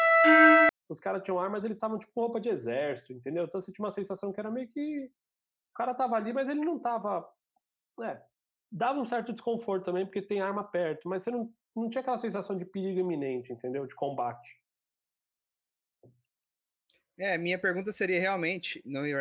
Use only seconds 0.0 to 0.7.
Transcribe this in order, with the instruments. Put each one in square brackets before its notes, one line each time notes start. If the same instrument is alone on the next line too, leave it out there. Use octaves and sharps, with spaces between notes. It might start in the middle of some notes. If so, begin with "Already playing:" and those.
Already playing: [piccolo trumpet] E5
[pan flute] D#4